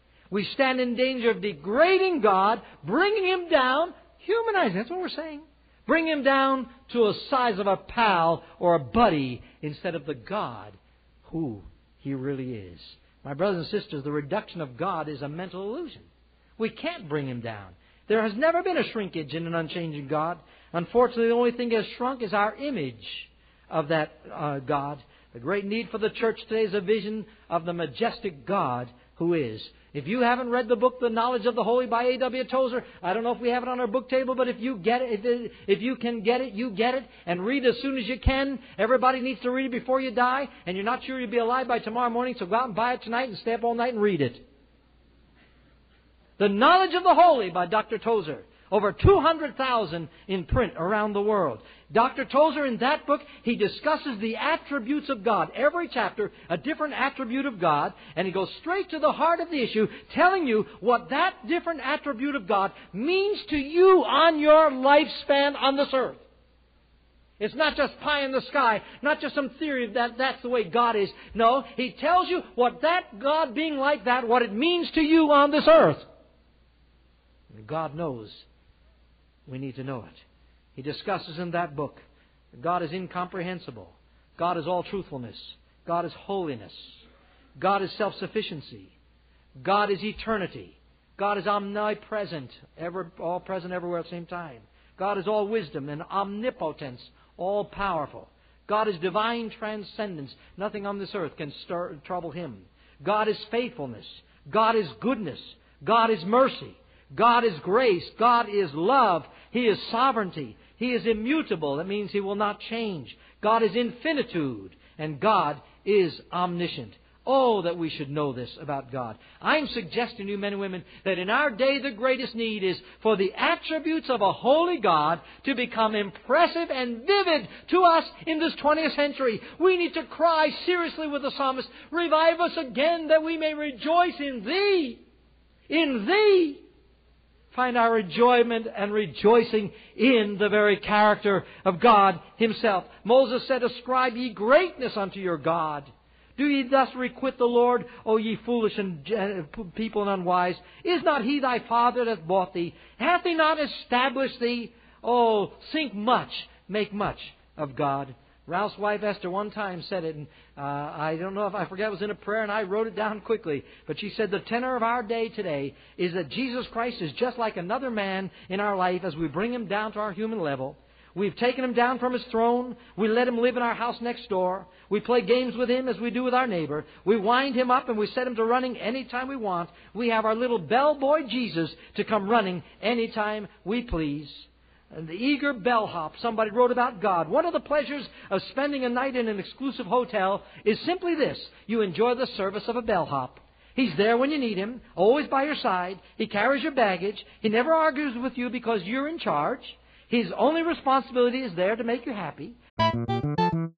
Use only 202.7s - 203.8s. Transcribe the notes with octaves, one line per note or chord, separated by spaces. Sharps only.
A2 E4
A#2
A#2 G4
D3
F3 A4
E3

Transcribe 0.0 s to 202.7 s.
We stand in danger of degrading God, bringing Him down, humanizing. That's what we're saying. Bring him down to a size of a pal or a buddy instead of the God who he really is. My brothers and sisters, the reduction of God is a mental illusion. We can't bring him down. There has never been a shrinkage in an unchanging God. Unfortunately, the only thing that has shrunk is our image of that uh, God. The great need for the church today is a vision of the majestic God who is. If you haven't read the book, The Knowledge of the Holy by A.W. Tozer, I don't know if we have it on our book table, but if you get it, if, if you can get it, you get it, and read as soon as you can. Everybody needs to read it before you die, and you're not sure you'll be alive by tomorrow morning, so go out and buy it tonight and stay up all night and read it. The Knowledge of the Holy by Dr. Tozer. Over 200,000 in print around the world. Dr. Tozer, in that book, he discusses the attributes of God. Every chapter, a different attribute of God, and he goes straight to the heart of the issue, telling you what that different attribute of God means to you on your lifespan on this earth. It's not just pie in the sky, not just some theory that that's the way God is. No, he tells you what that God being like that, what it means to you on this earth. God knows we need to know it. He discusses in that book God is incomprehensible. God is all truthfulness. God is holiness. God is self sufficiency. God is eternity. God is omnipresent, ever, all present everywhere at the same time. God is all wisdom and omnipotence, all powerful. God is divine transcendence. Nothing on this earth can stir, trouble him. God is faithfulness. God is goodness. God is mercy. God is grace. God is love. He is sovereignty. He is immutable. That means He will not change. God is infinitude. And God is omniscient. Oh, that we should know this about God. I'm suggesting to you, men and women, that in our day the greatest need is for the attributes of a holy God to become impressive and vivid to us in this 20th century. We need to cry seriously with the psalmist, Revive us again that we may rejoice in Thee. In Thee find our enjoyment and rejoicing in the very character of God Himself. Moses said, Ascribe ye greatness unto your God. Do ye thus requite the Lord, O ye foolish and uh, people and unwise? Is not He thy Father that bought thee? Hath He not established thee? Oh, think much, make much of God. Ralph's wife Esther one time said it, and uh, I don't know if I forget it was in a prayer, and I wrote it down quickly. But she said the tenor of our day today is that Jesus Christ is just like another man in our life as we bring him down to our human level. We've taken him down from his throne. We let him live in our house next door. We play games with him as we do with our neighbor. We wind him up and we set him to running anytime we want. We have our little bellboy Jesus to come running anytime we please. And the eager bellhop somebody wrote about God. One of the pleasures of spending a night in an exclusive hotel is simply this. You enjoy the service of a bellhop. He's there when you need him, always by your side. He carries your baggage. He never argues with you because you're in charge. His only responsibility is there to make you happy.